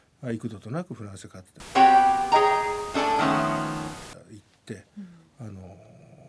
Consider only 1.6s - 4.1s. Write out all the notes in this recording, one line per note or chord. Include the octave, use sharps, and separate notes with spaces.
B3 C4 F#4 G4 C#5 G5
G#4 C#5 D#5 G5 A#5
A2 D4 A4 D5 G#5
D#3 F3 A3 B3 C#4